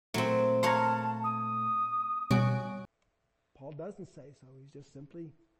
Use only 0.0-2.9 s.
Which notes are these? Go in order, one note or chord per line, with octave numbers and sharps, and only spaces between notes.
A#2 F#3 A3 C4
C#5 F5 F#5 A5 A#5 C6
D#6
B2 G3 F#4 C#5 G#5 C#6 D7